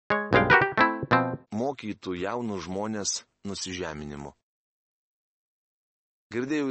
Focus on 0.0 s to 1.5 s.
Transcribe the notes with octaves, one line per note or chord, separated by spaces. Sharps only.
G#3 C#5
B1 G2 G#3 F5 G5
F#4 G4 A#4 B4
G4
A3 C4 E4
B2 F3 C4